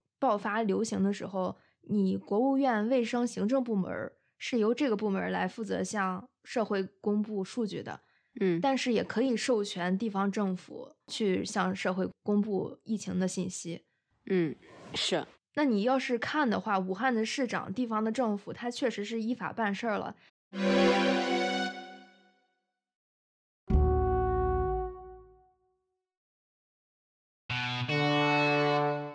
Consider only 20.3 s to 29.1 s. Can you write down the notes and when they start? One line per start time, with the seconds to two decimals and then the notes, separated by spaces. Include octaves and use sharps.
20.51 G3 C4 F4 B4 C#5 G5
21.01 F#5
23.70 A1 D2 F#4
27.50 B2
27.90 D3 F#4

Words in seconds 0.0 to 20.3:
爆发流行的时候，你国务院卫生行政部门是由这个部门来负责向社会公布数据的，嗯，但是也可以授权地方政府去向社会公布疫情的信息，嗯，是。那你要是看的话，武汉的市长、地方的政府，他确实是依法办事儿了。